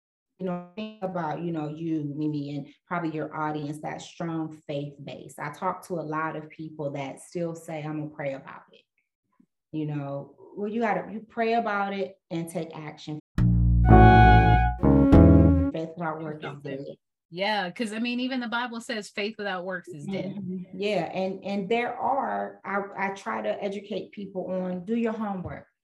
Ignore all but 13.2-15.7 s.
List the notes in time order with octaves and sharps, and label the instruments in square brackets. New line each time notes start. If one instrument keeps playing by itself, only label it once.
[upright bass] A#1
[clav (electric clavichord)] A1 A2 F#4 [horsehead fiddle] F#5 G#5
[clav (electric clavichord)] C#2 D#3 [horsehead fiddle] C#4
[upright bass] E2 D3 [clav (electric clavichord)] G#2 E3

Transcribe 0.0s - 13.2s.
you know, think about, you know, you, Mimi, and probably your audience, that strong faith base. I talk to a lot of people that still say, I'm gonna pray about it. You know, well, you gotta you pray about it and take action.